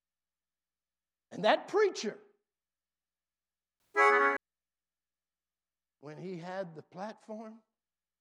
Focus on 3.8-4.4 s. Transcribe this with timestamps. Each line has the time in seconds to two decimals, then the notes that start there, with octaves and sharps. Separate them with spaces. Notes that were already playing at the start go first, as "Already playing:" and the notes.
3.96 E4 G#4 C#5 F#5
4.11 B3
4.19 C#4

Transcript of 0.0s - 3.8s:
that preacher